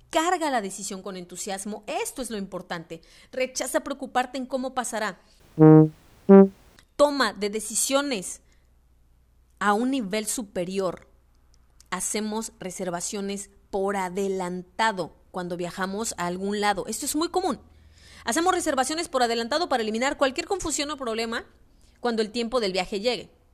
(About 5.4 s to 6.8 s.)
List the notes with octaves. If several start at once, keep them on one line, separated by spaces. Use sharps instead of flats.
D#3
G3